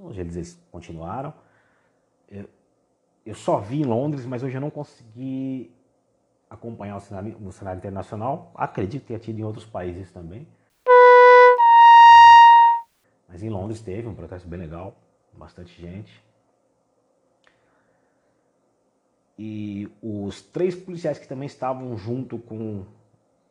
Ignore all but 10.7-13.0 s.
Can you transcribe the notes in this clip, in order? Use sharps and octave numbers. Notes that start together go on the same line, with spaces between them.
B4
A#5